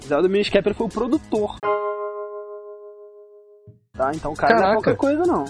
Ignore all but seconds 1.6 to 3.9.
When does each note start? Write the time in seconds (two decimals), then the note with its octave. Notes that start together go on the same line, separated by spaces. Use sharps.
1.63 G#4 D#5 C6 F6